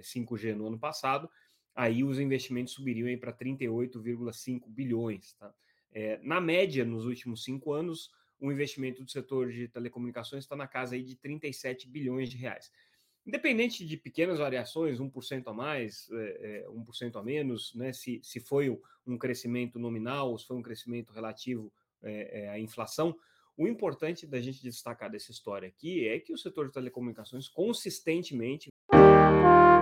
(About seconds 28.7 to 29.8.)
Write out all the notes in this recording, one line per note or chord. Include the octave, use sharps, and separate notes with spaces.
D#2 D#3 G3 G4
F4